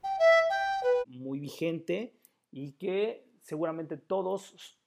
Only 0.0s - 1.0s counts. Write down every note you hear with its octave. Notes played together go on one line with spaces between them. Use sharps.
G5
E5
G5
B4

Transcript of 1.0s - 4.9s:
muy vigente y que seguramente todos